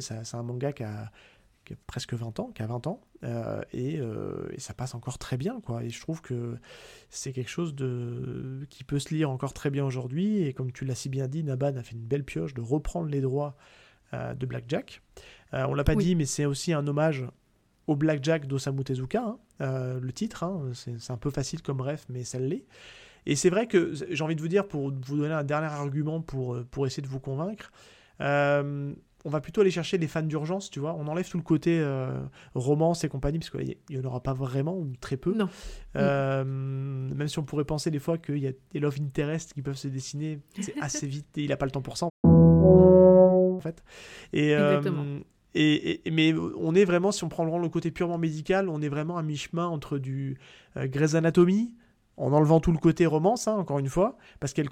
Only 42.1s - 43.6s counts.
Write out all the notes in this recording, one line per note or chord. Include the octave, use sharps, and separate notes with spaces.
E2 E3
F#3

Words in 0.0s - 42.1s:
C'est un manga qui a presque 20 ans, qui a 20 ans, euh, et, euh, et ça passe encore très bien, quoi. Et je trouve que c'est quelque chose de qui peut se lire encore très bien aujourd'hui. Et comme tu l'as si bien dit, Naban a fait une belle pioche de reprendre les droits euh, de Blackjack. Euh, on l'a pas Oui. dit, mais c'est aussi un hommage au Blackjack d'Osamu Tezuka, hein, le titre. hein, c'est un peu facile comme ref, mais ça l'est. Et c'est vrai que j'ai envie de vous dire, pour vous donner un dernier argument pour, pour essayer de vous convaincre, euh, on va plutôt aller chercher les fans d'urgence, tu vois. On enlève tout le côté euh, romance et compagnie, parce qu'il n'y en aura pas vraiment, ou très peu. Non. Euh, Même si on pourrait penser des fois qu'il y a des love interest qui peuvent se dessiner c'est assez vite et il n'a pas le temps pour ça en